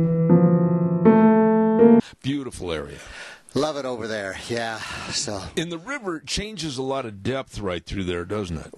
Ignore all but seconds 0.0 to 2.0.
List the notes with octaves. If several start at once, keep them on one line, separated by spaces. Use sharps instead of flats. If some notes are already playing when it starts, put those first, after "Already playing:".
Already playing: E3
F3
A3
A#3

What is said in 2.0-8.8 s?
Beautiful area. Love it over there. Yeah. So. And the river changes a lot of depth right through there, doesn't it?